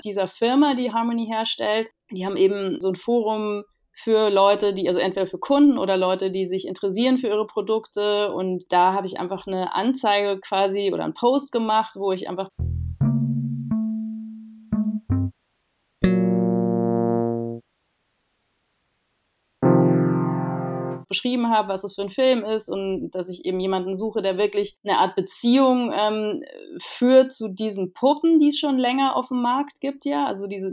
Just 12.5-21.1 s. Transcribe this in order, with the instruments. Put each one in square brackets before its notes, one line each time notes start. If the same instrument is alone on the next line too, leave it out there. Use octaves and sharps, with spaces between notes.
[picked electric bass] E1
C#3 A3 A#3
A3
G#3 A3
G2 C4
[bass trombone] A#2 [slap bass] F#3
[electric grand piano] C3 D#3 F3